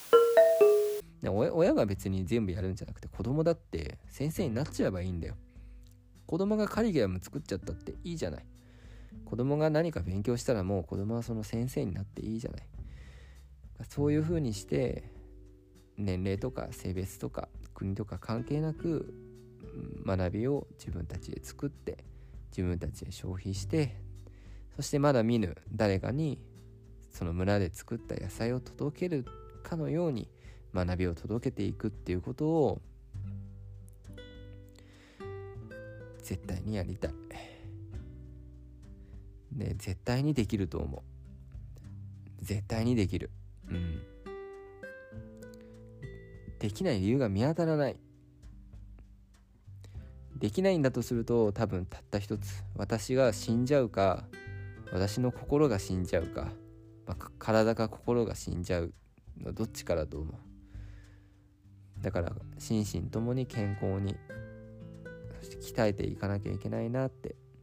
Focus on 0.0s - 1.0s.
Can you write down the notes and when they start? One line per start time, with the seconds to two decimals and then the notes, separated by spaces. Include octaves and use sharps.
0.13 A#4
0.37 E5
0.61 G#4